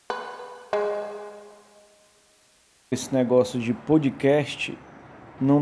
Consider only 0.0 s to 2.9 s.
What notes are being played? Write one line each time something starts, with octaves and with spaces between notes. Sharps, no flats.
B4
G#3